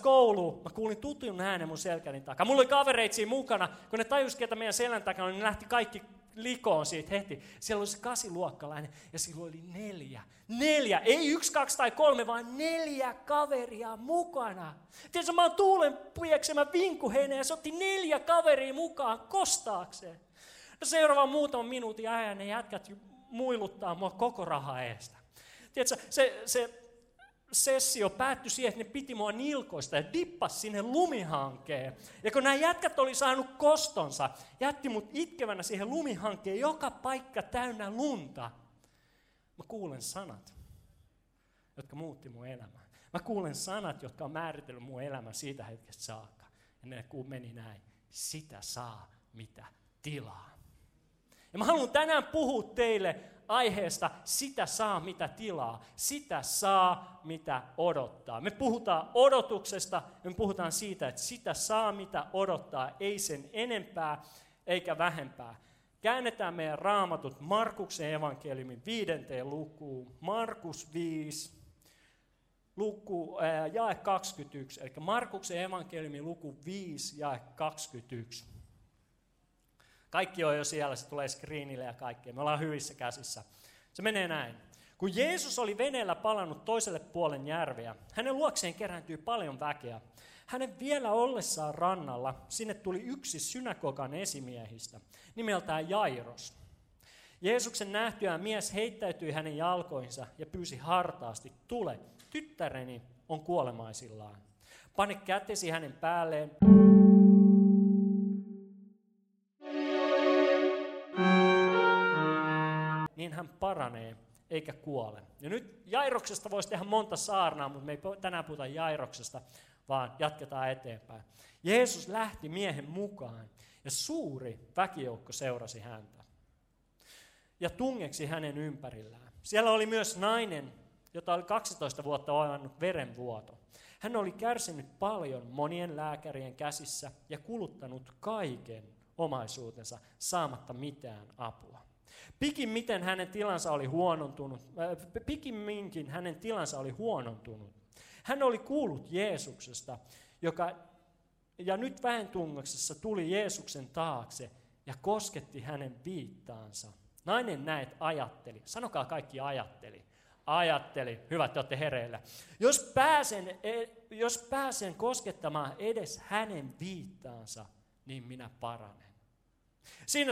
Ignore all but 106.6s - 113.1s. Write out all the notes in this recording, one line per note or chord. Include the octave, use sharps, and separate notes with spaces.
G3 A3
D4 F#4 C#5 D#5
F#3 G5
A#4
D#3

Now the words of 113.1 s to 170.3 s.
niin hän paranee eikä kuole. Ja nyt Jairoksesta voisi tehdä monta saarnaa, mutta me ei tänään puhuta Jairoksesta, vaan jatketaan eteenpäin. Jeesus lähti miehen mukaan ja suuri väkijoukko seurasi häntä ja tungeksi hänen ympärillään. Siellä oli myös nainen, jota oli 12 vuotta oivannut verenvuoto. Hän oli kärsinyt paljon monien lääkärien käsissä ja kuluttanut kaiken omaisuutensa saamatta mitään apua. Pikimmiten hänen tilansa oli huonontunut, äh, pikimminkin hänen tilansa oli huonontunut. Hän oli kuullut Jeesuksesta, joka, ja nyt väentungoksessa tuli Jeesuksen taakse ja kosketti hänen viittaansa. Nainen näet ajatteli, sanokaa kaikki ajatteli, ajatteli, hyvät te olette hereillä. Jos pääsen, e, jos pääsen koskettamaan edes hänen viittaansa, niin minä paranen. Siinä